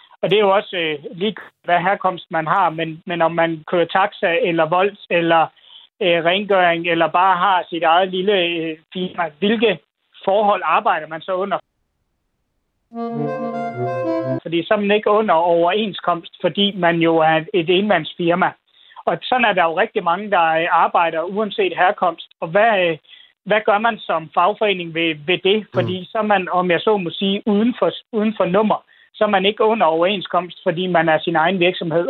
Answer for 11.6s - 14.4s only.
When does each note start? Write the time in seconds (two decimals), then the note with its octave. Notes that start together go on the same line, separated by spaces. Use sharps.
12.94 A#3
13.12 D3
13.26 C5
13.39 A#3
13.53 F5
13.72 B2
13.86 C5
14.04 E4
14.22 C3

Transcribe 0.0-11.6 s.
Og det er jo også øh, lige, hvad herkomst man har, men, men om man kører taxa eller vold eller øh, rengøring, eller bare har sit eget lille øh, firma, hvilke forhold arbejder man så under?